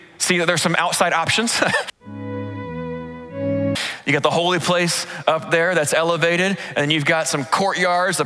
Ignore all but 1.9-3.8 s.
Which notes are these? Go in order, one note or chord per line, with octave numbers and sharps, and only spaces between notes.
G#2 G#3 C#4 B4
E2 E3 B3
G#2 E3 C#4 C#5